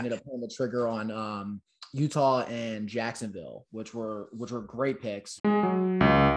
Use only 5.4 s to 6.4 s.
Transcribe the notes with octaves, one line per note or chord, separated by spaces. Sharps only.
G#3
F#3
C#2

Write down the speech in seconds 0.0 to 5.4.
ended up pulling the trigger on um, Utah and Jacksonville, which were which were great picks.